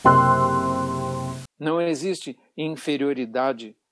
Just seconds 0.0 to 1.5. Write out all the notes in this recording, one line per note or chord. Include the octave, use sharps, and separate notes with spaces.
F#1 C3 G5 C6 E6 F#6